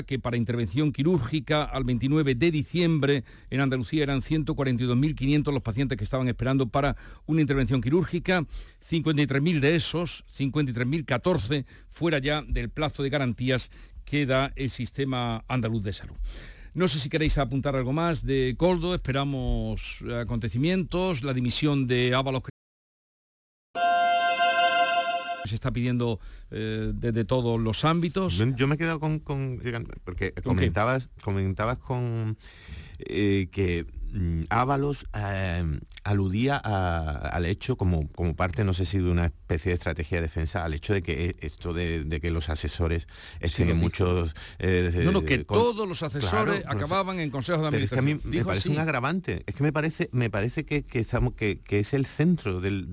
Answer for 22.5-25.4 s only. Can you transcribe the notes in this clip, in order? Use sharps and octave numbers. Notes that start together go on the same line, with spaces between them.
C5 F5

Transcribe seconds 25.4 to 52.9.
se está pidiendo eh, desde todos los ámbitos. Yo, me he quedado con, porque comentabas, comentabas con eh, que mm, Ábalos eh, aludía al hecho como, como parte, no sé si de una especie de estrategia de defensa, al hecho de que esto de, que los asesores estén muchos... Eh, no, no, que todos los asesores acababan en consejos de administración. a mí me parece un agravante. Es que me parece, me parece que, estamos, que, es el centro del